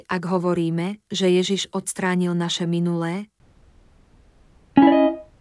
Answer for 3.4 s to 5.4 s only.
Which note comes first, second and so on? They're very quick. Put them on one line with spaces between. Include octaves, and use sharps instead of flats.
C#4 E4 D5 D#5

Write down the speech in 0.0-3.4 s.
Ak hovoríme, že Ježiš odstránil naše minulé,